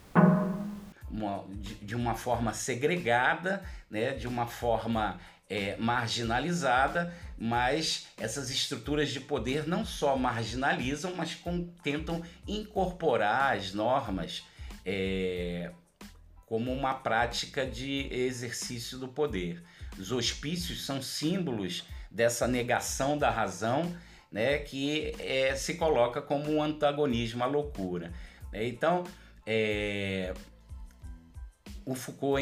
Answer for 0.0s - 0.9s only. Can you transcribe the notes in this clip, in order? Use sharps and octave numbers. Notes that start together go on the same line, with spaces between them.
E3 F#3 G#3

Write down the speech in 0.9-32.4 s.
uma de, de, uma forma segregada, né? de uma forma é, marginalizada, mas essas estruturas de poder não só marginalizam, mas com, tentam incorporar as normas. É, como uma prática de exercício do poder. Os hospícios são símbolos dessa negação da razão, né, que é, se coloca como um antagonismo à loucura. Né? Então, é, o Foucault